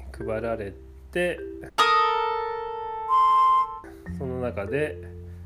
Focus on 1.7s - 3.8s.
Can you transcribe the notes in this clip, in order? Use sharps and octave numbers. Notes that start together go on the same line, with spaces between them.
A4 A#4 D#6
C6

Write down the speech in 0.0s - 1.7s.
配られて